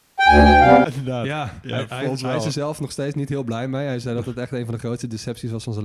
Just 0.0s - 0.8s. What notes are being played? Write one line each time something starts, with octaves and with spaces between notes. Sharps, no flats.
G5
D2 G#5
G5
C3 G3 B3 F5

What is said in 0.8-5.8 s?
inderdaad. Ja, Ja, hij, is er zelf nog steeds niet heel blij mee. Hij zei dat het echt een van de grootste decepties was van zijn